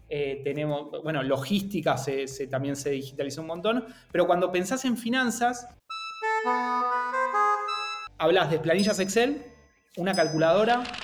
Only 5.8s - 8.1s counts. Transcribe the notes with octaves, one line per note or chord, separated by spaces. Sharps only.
E6
A4
B3
B4
C5
G#4
E6